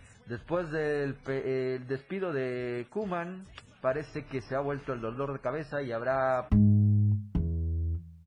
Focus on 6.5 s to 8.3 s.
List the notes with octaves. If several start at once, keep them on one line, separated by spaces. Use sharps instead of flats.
G#2
E2